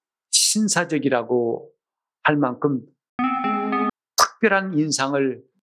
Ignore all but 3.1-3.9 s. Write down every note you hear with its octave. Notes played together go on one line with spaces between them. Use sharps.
B3
C4
G#3 C4
B3